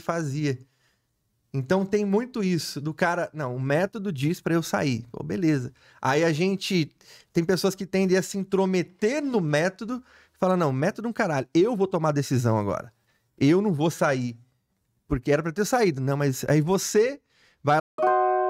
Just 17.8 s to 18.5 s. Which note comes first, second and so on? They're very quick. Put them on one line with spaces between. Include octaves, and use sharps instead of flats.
D#5 F#4 C5